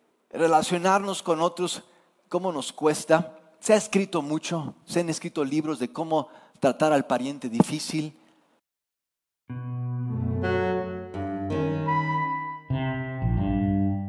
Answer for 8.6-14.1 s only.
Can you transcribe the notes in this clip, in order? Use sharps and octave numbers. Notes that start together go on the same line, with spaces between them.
B2
F#2 A3
F#3
G2
D#3 C#4
B5
C3
A#1
G2